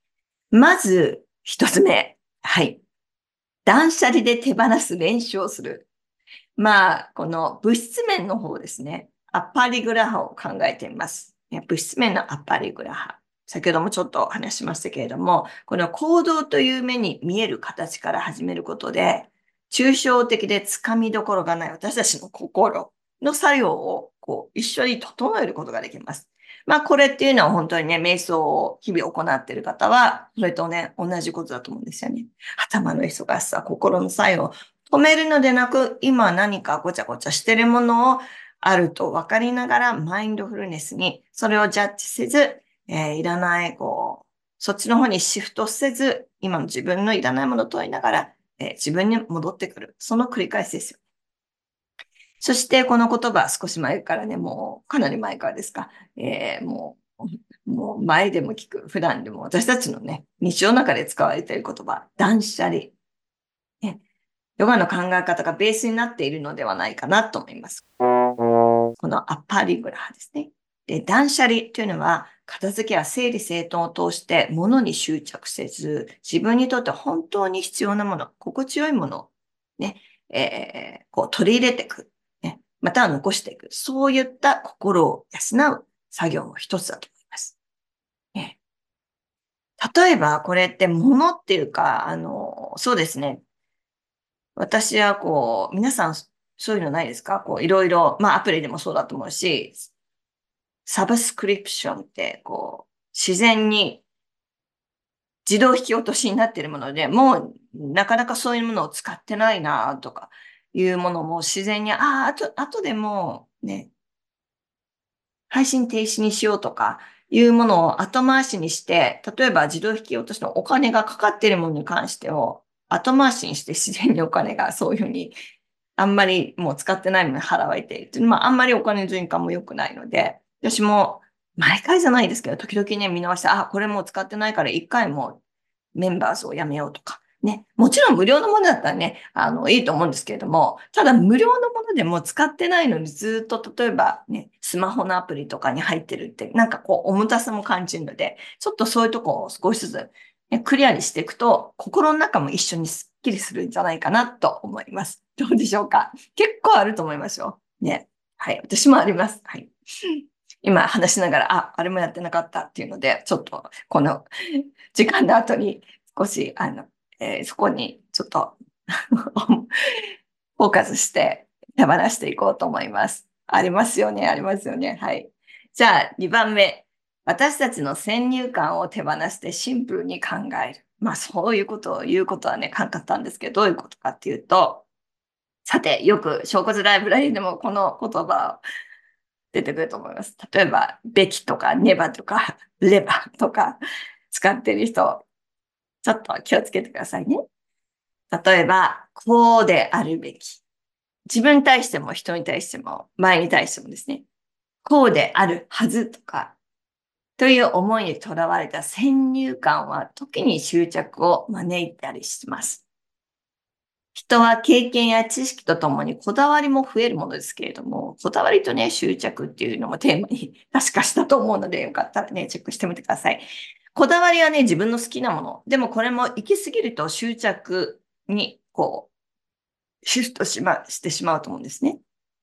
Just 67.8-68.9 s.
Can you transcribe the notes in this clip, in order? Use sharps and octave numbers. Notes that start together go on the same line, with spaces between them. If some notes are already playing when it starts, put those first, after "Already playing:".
B2
A#2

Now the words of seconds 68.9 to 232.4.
このアッパーリグラハですね。で、断捨離というのは、片付けは整理整頓を通して物に執着せず、自分にとって本当に必要なもの、心地よいものをね、えー、こう取り入れていく。または残していく。そういった心を養う作業も一つだと思います。ね、例えば、これって物っていうか、あの、そうですね。私はこう、皆さんそういうのないですか？こう、いろいろ、まあアプリでもそうだと思うし、サブスクリプションって、こう、自然に自動引き落としになっているもので、もうなかなかそういうものを使ってないなとか、いうものも自然に、ああ、あと、後でもね、配信停止にしようとかいうものを後回しにして、例えば自動引き落としのお金がかかっているものに関してを後回しにして自然にお金がそういうふうにあんまりもう使ってないものに払われている。まああんまりお金の循環も良くないので、私も毎回じゃないですけど、時々ね、見直して、あ、これもう使ってないから一回もメンバーズをやめようとか、ね、もちろん無料のものだったらね、あの、いいと思うんですけれども、ただ無料のものでも使ってないのにずっと例えばね、スマホのアプリとかに入ってるって、なんかこう、重たさも感じるので、ちょっとそういうとこを少しずつ、ね、クリアにしていくと、心の中も一緒にスッキリするんじゃないかなと思います。どうでしょうか？結構あると思いますよ。ね。はい。私もあります。はい。今話しながら、あ、あれもやってなかったっていうので、ちょっとこの時間の後に少し、あの、えー、そこにちょっとフォーカスして手放していこうと思います。ありますよね、ありますよね。はい。じゃあ、2番目。私たちの先入観を手放してシンプルに考える。まあ、そういうことを言うことはね、簡単なんですけど、どういうことかっていうと、さて、よく、小骨ライブラリーでもこの言葉を出てくると思います。例えば、べきとか、ねばとか、 レバとか使ってる人、ちょっと気をつけてくださいね。例えば、こうであるべき。自分に対しても人に対しても、前に対してもですね。こうであるはずとか、という思いにとらわれた先入観は時に執着を招いたりします。人は経験や知識とともにこだわりも増えるものですけれども、こだわりとね、執着っていうのもテーマに 確かしたと思うので、よかったらね、チェックしてみてください。こだわりはね、自分の好きなもの。でもこれも行き過ぎると執着に、こう、シフトしま、してしまうと思うんですね。